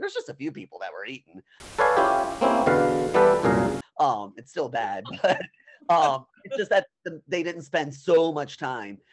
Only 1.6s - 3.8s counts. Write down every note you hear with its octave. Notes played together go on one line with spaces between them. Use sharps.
A4 B4 C#5 D5 F5 G#5
C#4 E4 F4 G4
A#3 C4 C#4 E4 G4
E2 B2 D3 B4 F5
E3 G3 B3 G4 A4 B4
C2 F#2 A#2 G#4 F5 A#5